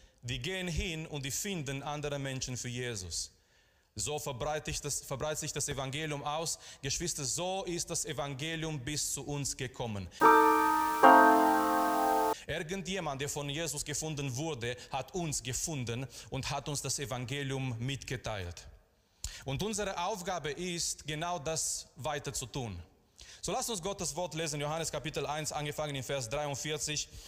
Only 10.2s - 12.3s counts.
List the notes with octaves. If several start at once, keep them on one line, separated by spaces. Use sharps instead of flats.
D#4 A4 D6
A3 C4 D#4 F5